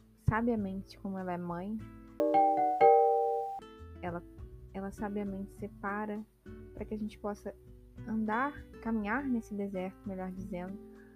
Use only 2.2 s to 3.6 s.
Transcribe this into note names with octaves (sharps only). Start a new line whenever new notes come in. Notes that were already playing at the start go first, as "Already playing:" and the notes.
Already playing: D#4 G4 A#4 D5
G5
F#5
G4 A#4 D5 G5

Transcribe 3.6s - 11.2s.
ela, ela sabiamente separa para que a gente possa andar, caminhar nesse deserto, melhor dizendo,